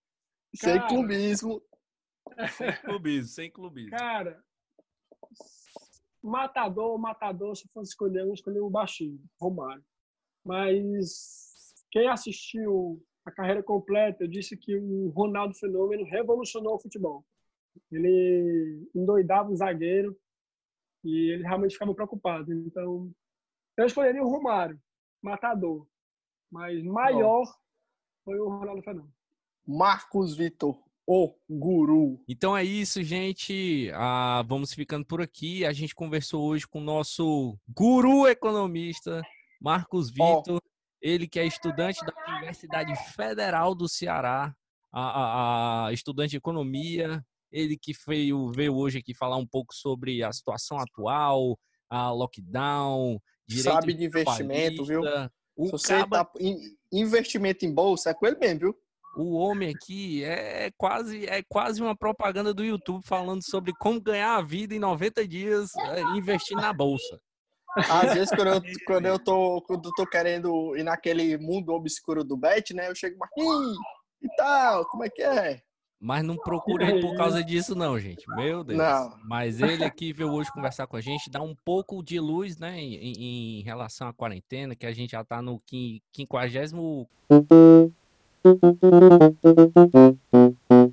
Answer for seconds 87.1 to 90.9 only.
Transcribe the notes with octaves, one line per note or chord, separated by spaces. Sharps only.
D3
E3
F#3
F3
F#3
F3
F#3
F3
D#3
E3
E3
F3
C3
B2
B2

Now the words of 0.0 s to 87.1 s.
Cara, sem clubismo. Sem clubismo, sem clubismo. Cara, matador, matador, se fosse escolher, eu escolhi o baixinho, Romário. Mas quem assistiu a carreira completa disse que o Ronaldo Fenômeno revolucionou o futebol. Ele endoidava o zagueiro e ele realmente ficava preocupado. Então, eu escolheria o Romário, matador. Mas maior Bom. foi o Ronaldo Fenômeno. Marcos Vitor, o guru. Então é isso, gente. Ah, vamos ficando por aqui. A gente conversou hoje com o nosso guru economista, Marcos Vitor, oh. ele que é estudante da Universidade Federal do Ceará, a, a, a estudante de economia, ele que veio, veio hoje aqui falar um pouco sobre a situação atual, a lockdown, direito Sabe de investimento, viu? O Se você caba... tá investimento em bolsa, é com ele mesmo, viu? O homem aqui é quase é quase uma propaganda do YouTube falando sobre como ganhar a vida em 90 dias é, investindo na bolsa. Às vezes, quando eu, quando eu, tô, quando eu tô querendo ir naquele mundo obscuro do bet, né? Eu chego, Marquinhos, e tal, como é que é? Mas não procurei por causa disso, não, gente. Meu Deus. Não. Mas ele aqui veio hoje conversar com a gente, dar um pouco de luz, né, em, em relação à quarentena, que a gente já tá no 50.